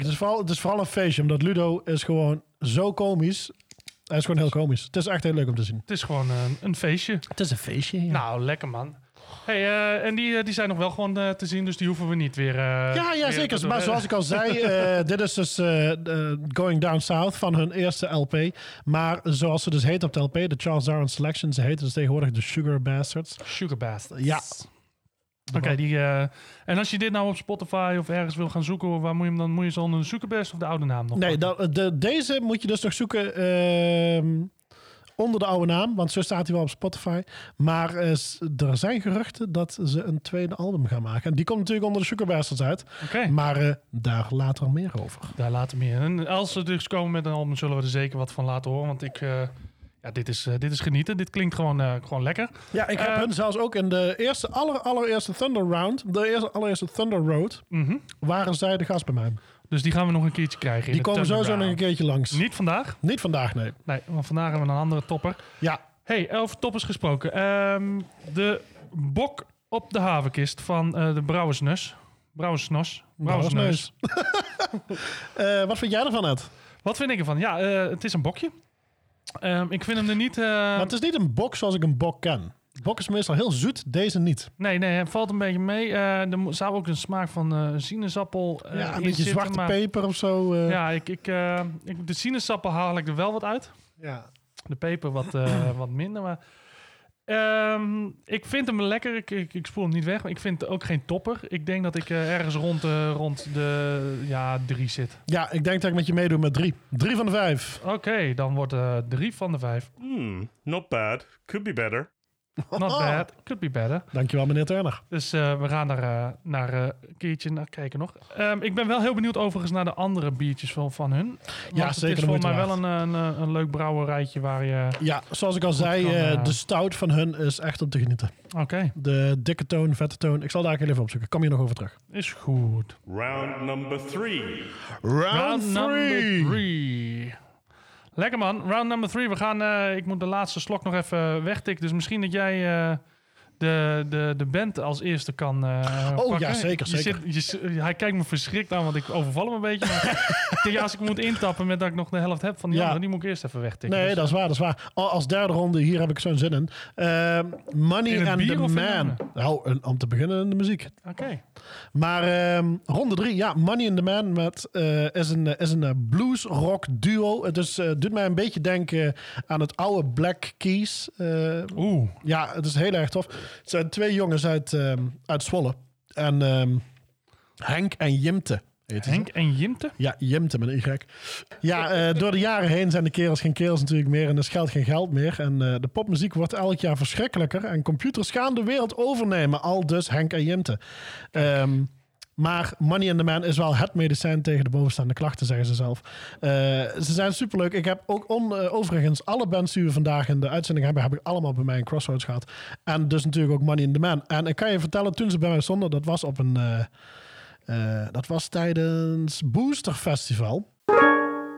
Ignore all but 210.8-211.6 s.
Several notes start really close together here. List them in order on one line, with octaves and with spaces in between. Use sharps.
G#4 A#4 C#5 D4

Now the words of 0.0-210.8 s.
Het is vooral, het is vooral een feestje, omdat Ludo is gewoon zo komisch. Hij is gewoon heel komisch. Het is echt heel leuk om te zien. Het is gewoon een, een feestje. Het is een feestje. Ja, Nou, lekker man. Hey, eh, en die, eh, die zijn nog wel gewoon eh, te zien, dus die hoeven we niet weer... eh, ja, ja weer zeker. te- Maar zoals ik al zei, eh, dit is dus eh, Going Down South van hun eerste LP. Maar zoals ze dus heet op de LP, de Charles Darwin Selection, ze heten dus tegenwoordig de Sugar Bastards. Sugar Bastards. Ja. Oké, die. eh, en als je dit nou op Spotify of ergens wil gaan zoeken, waar moet je hem dan? Moet je ze onder de Suikerbest of de oude naam nog? Nee, dat, de, deze moet je dus nog zoeken ehm, onder de oude naam, want zo staat hij wel op Spotify. Maar eh, er zijn geruchten dat ze een tweede album gaan maken. En die komt natuurlijk onder de Bastards uit. Oké, Maar eh, daar later meer over. daar later meer. En als ze dus komen met een album, zullen we er zeker wat van laten horen. Want ik. eh, ja, dit is, eh, dit is genieten. Dit klinkt gewoon, eh, gewoon lekker. Ja, ik heb Eh, hun zelfs ook in de eerste, aller, allereerste Thunder Round, de eerste, allereerste Thunder Road, Mhm. waren zij de gast bij mij. Dus die gaan we nog een keertje krijgen. Die komen sowieso nog een keertje langs. Niet vandaag. Niet vandaag, nee. Nee, want vandaag hebben we een andere topper. Ja, Hey, over toppers gesproken. Ehm, de bok op de havenkist van de Brouwersnus. Brouwersnos. Brouwersneus. Eh, wat vind jij ervan, Ed? Wat vind ik ervan? Ja, het is een bokje. Ehm, ik vind hem er niet... eh, Maar het is niet een bok zoals ik een bok ken. Bok is meestal heel zoet, deze niet. Nee, nee, het valt een beetje mee. Eh, er zou ook een smaak van eh sinaasappel ja, een beetje zitten, zwarte maar- peper of zo. Ja, ik, ik, ik, de sinaasappel haal ik er wel wat uit. ja. De peper wat, wat minder. Maar ehm, ik vind hem lekker. Ik, ik, ik spoel hem niet weg. Maar ik vind het ook geen topper. Ik denk dat ik eh, ergens rond, de rond de ja, drie zit. Ja, ik denk dat ik met je meedoe met drie. Drie van de vijf. Oké, dan wordt eh drie van de vijf. Hmm, not bad. Could be better. Not bad. Could be better. Dankjewel, meneer Turner. Dus eh, we gaan er eh, naar, eh, een keertje naar kijken nog. Ehm, ik ben wel heel benieuwd overigens naar de andere biertjes van, van hun. Want Ja, het zeker is de volgens mij wel een, een, een leuk brouwerijtje waar je... Ja, zoals ik al zei, kan, eh, eh, de stout van hun is echt om te genieten. Oké, De dikke toon, vette toon. Ik zal daar even opzoeken. Kom hier nog over terug. is goed. Round number three. Round number three. Lekker man, round number three. We gaan, eh, ik moet de laatste slok nog even wegtikken. Dus misschien dat jij eh, de, de, de band als eerste kan eh Oh, pakken. ja, zeker, Je zeker. zit- je hij kijkt me verschrikt aan, want ik overval hem een beetje. Maar als ik moet intappen met dat ik nog de helft heb van die Ja. andere, die moet ik eerst even wegtikken. Nee, Dus, dat is waar, dat is waar. Al- Als derde ronde, hier heb ik zo'n zin in. Ehm, Money In and the Man. Nou, om te beginnen in de muziek. Oké. Maar ehm, ronde drie, ja, Money and the Man met, eh, is een, eh, is een eh, blues rock duo. Het is, eh, doet mij een beetje denken aan het oude Black Keys. eh, Oeh. ja, het is heel erg tof. Het zijn twee jongens uit, ehm, uit Zwolle. En ehm, Henk en Jimte. Henk en Jimte? Ja, Jimte met een Y. Ja, eh, door de jaren heen zijn de kerels geen kerels natuurlijk meer. En er geld geen geld meer. En eh, de popmuziek wordt elk jaar verschrikkelijker. En computers gaan de wereld overnemen. Al dus Henk en Jimte. Ehm, maar Money in the Man is wel het medicijn tegen de bovenstaande klachten, zeggen ze zelf. Eh, ze zijn superleuk. Ik heb ook on, eh, overigens alle bands die we vandaag in de uitzending hebben, heb ik allemaal bij mij in Crossroads gehad. En dus natuurlijk ook Money in the Man. En ik kan je vertellen, toen ze bij mij stonden, dat was op een... eh, dat was tijdens Booster Festival.